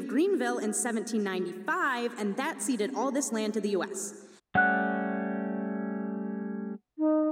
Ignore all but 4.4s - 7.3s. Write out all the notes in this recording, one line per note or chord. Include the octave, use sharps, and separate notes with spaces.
G3 A3 C#4 F#5 F#6
D#4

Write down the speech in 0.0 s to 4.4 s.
of Greenville in 1795, and that ceded all this land to the U.S.